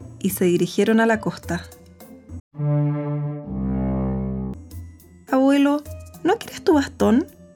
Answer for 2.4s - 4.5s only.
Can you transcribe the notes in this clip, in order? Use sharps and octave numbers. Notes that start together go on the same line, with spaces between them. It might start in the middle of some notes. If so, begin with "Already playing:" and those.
D3
C2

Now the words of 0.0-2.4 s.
y se dirigieron a la costa.